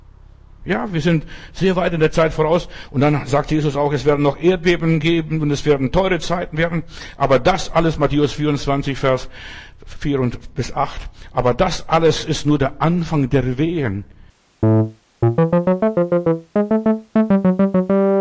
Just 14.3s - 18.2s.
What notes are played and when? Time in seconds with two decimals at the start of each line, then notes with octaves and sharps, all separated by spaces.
14.63 A2
15.22 A#2
15.38 E3
15.53 F3
15.67 F#3
15.82 A3
15.97 F3
16.12 F3
16.26 E3
16.56 G#3
16.71 A3
16.86 A3
17.16 A3
17.30 G3
17.45 F#3
17.59 G3
17.74 F#3
17.89 G3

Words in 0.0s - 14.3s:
Ja, wir sind sehr weit in der Zeit voraus. Und dann sagt Jesus auch, es werden noch Erdbeben geben und es werden teure Zeiten werden. Aber das alles, Matthäus 24, Vers 4 und bis 8. Aber das alles ist nur der Anfang der Wehen.